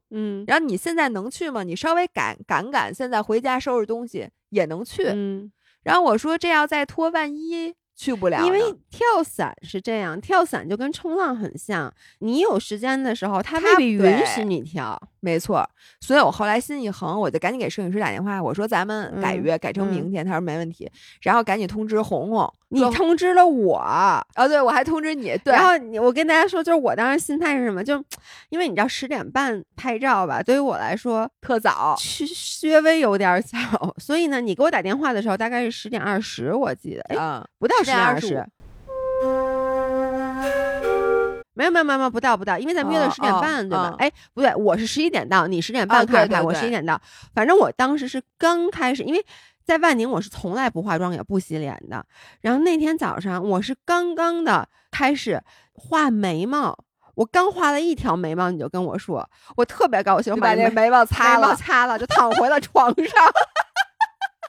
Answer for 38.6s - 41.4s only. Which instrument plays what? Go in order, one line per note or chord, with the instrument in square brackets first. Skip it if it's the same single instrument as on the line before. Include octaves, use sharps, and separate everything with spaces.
[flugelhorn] C5
[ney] C4
[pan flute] C#5
[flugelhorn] G4 [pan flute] A#4